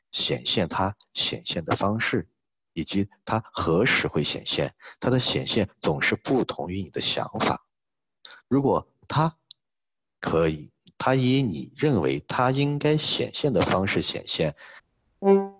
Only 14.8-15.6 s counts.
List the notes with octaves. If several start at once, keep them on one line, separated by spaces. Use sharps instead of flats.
G3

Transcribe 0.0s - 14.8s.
显现它显现的方式，以及它何时会显现。它的显现总是不同于你的想法。如果它可以，它以你认为它应该显现的方式显现，